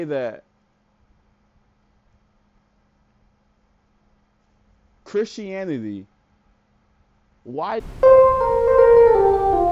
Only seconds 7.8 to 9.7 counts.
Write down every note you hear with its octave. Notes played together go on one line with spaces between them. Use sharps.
C5
A#4
C5
A#4
A#4
A4
G4
G4
F4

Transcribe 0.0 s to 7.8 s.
that Christianity why